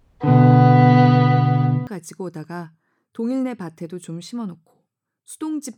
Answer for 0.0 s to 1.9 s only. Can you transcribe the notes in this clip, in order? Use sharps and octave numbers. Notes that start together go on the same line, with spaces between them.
B2 D3 B3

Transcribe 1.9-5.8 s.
가지고 오다가 동일네 밭에도 좀 심어 놓고 수동집